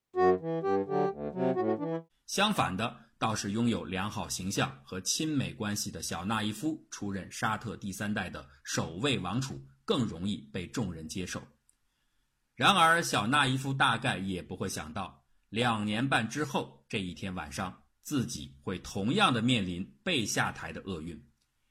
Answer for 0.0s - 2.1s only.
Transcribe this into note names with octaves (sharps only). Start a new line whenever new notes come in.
F#2 F#4
E3
G2 G4
D3 F#3 G4
D2
C3 F#3
A2 F#4
F#4
E3 D4
E4